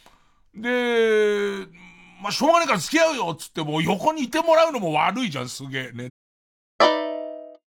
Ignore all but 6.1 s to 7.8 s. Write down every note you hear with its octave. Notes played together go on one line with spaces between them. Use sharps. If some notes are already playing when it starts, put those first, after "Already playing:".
D#4 G#4 B4 D5 E5